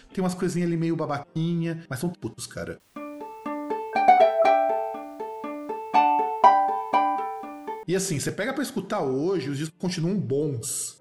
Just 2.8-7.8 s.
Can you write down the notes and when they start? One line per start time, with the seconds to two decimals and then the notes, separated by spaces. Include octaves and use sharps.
2.96 D4
3.21 A4
3.46 D4
3.70 A4
3.95 D4 G5
4.08 F#5
4.20 A4 E5 G5
4.44 D4 E5 G5
4.69 A4
4.94 D4
5.20 A4
5.44 D4
5.69 A4
5.94 D4 F#5 A5
6.19 A4
6.44 D4 G5 B5
6.68 A4
6.93 D4 G5 B5
7.18 A4
7.43 D4
7.67 A4